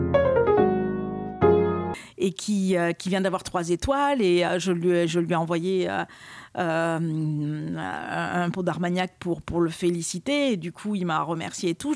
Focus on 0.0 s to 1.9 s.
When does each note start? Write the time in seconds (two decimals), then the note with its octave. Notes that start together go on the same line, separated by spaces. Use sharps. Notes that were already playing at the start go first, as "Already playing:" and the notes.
Already playing: F1 F2 C#3 F3 F4
0.14 C#5
0.25 C5
0.36 A#4
0.47 G#4
0.57 G#1 G#2 F#3 F#4
1.41 F#2 F3 G#3 F4 G#4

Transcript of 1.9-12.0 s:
et qui, euh, qui vient d'avoir trois étoiles. Et euh, je, lui, je lui ai envoyé un pot d'Armagnac pour, pour le féliciter. Et du coup, il m'a remercié et tout.